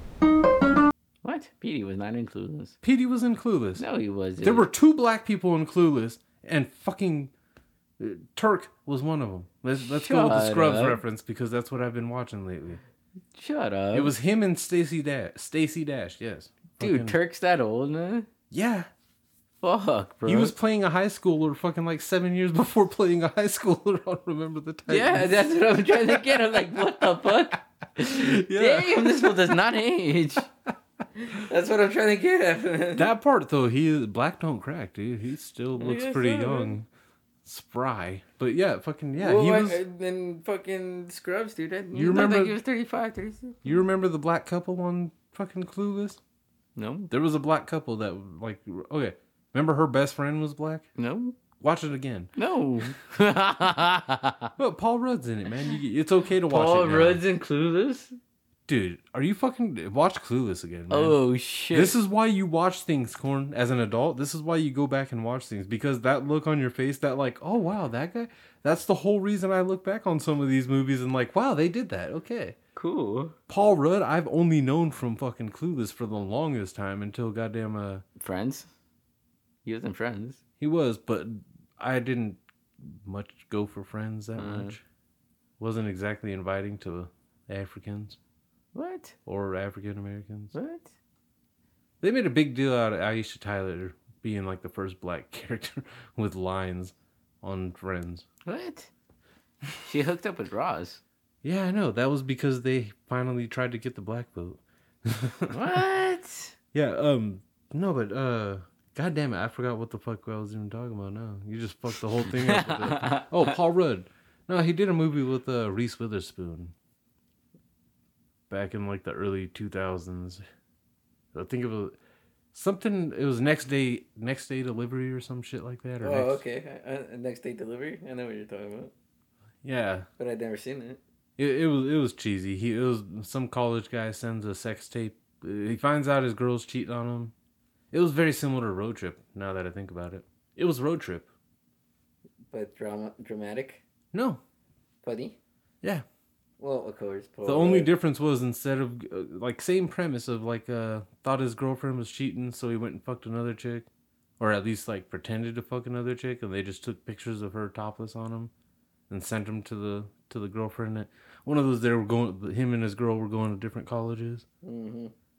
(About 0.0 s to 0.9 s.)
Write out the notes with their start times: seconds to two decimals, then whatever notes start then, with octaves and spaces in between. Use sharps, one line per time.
0.22 D#4
0.44 C5
0.61 C#4
0.76 D4